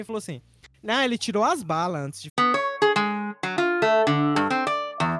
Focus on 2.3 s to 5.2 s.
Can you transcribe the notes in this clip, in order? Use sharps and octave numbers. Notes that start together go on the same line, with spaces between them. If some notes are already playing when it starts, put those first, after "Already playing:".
B3
C#5
G#4
G#3
F#3
F4
A3
D3
G2
C4
D5
E2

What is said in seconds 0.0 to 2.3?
e falou assim: Não, ele tirou as balas antes de